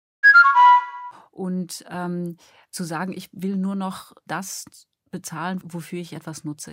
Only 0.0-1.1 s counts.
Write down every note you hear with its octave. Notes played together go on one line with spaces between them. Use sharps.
G#6
F6
C#6
B5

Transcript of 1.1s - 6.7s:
Und ähm, zu sagen, ich will nur noch das bezahlen, wofür ich etwas nutze.